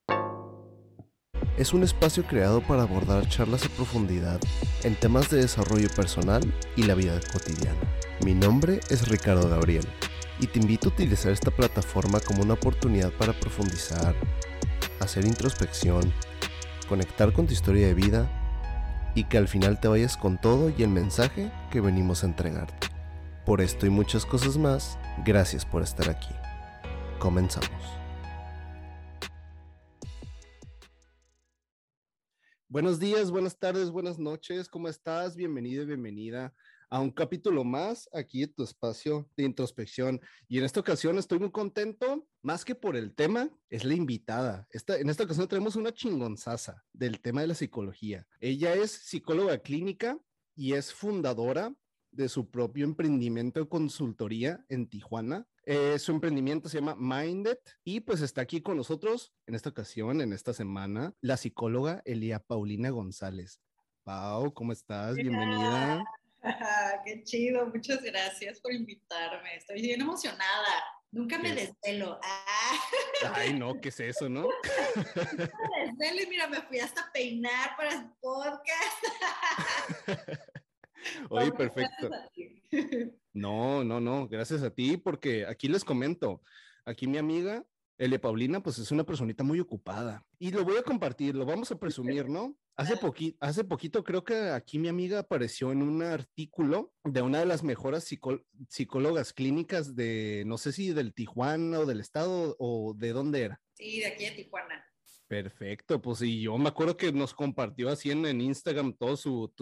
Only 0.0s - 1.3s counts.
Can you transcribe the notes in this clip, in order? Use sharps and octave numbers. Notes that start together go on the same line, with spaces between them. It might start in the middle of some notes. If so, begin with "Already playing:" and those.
G#1 F3 C#5 A5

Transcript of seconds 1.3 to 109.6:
es un espacio creado para abordar charlas a profundidad en temas de desarrollo personal y la vida cotidiana. Mi nombre es Ricardo Gabriel y te invito a utilizar esta plataforma como una oportunidad para profundizar, hacer introspección, conectar con tu historia de vida y que al final te vayas con todo y el mensaje que venimos a entregarte. Por esto y muchas cosas más, gracias por estar aquí. Comenzamos. Buenos días, buenas tardes, buenas noches, ¿cómo estás? Bienvenido y bienvenida a un capítulo más aquí en tu espacio de introspección. Y en esta ocasión estoy muy contento, más que por el tema, es la invitada. Esta, en esta ocasión tenemos una chingonzaza del tema de la psicología. Ella es psicóloga clínica y es fundadora de su propio emprendimiento de consultoría en Tijuana. Eh, su emprendimiento se llama Minded y pues está aquí con nosotros en esta ocasión, en esta semana, la psicóloga Elia Paulina González. Pau, ¿cómo estás? Bienvenida. Qué chido, muchas gracias por invitarme. Estoy bien emocionada. Nunca me desvelo. Ah. Ay, no, ¿qué es eso, no? me desvelo y mira, me fui hasta peinar para el podcast. Oye, perfecto. No, no, no, gracias a ti, porque aquí les comento, aquí mi amiga Elia Paulina, pues es una personita muy ocupada. Y lo voy a compartir, lo vamos a presumir, ¿no? Hace, hace poquito creo que aquí mi amiga apareció en un artículo de una de las mejores psicólogas clínicas de, no sé si del Tijuana o del estado o de dónde era. Sí, de aquí de Tijuana. Perfecto, pues y yo me acuerdo que nos compartió así en, en Instagram toda su,